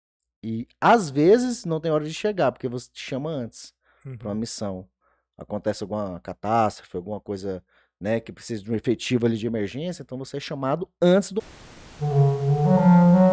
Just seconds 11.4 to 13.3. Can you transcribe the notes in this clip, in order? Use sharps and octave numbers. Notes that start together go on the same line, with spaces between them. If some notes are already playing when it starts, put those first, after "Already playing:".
D3
C#3
D3
F#3
F3
F#3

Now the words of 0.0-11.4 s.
E às vezes não tem hora de chegar, porque você te chama antes uhum. para uma missão. Acontece alguma catástrofe, alguma coisa né, que precisa de um efetivo ali de emergência, então você é chamado antes do